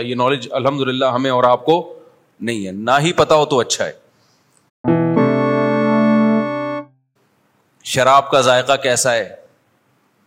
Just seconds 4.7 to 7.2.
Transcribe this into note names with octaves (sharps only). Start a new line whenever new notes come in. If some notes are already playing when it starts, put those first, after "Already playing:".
B2 E3
C3 A3 D4 C#6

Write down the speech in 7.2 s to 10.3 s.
شراب کا ذائقہ کیسا ہے